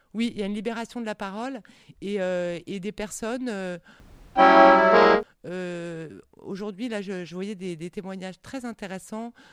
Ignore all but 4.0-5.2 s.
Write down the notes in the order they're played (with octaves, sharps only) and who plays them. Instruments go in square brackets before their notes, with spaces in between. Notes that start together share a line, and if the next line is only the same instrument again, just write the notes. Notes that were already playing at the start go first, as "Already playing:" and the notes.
[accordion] F#3 G3 E4 [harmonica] C#4 G5
[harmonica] G#3 A#3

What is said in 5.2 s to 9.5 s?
euh, aujourd'hui, là, je, voyais des, témoignages très intéressants